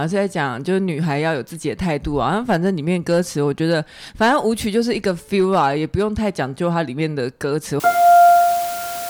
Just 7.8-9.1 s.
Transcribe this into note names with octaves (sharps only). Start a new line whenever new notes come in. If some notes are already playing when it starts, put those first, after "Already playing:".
F5